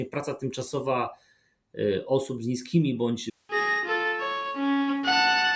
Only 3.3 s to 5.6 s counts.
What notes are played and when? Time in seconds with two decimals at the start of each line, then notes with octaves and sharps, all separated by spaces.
3.50 G#4 A#6
3.85 F4 A4
4.20 C#5
4.56 C#4
5.05 F#5 A5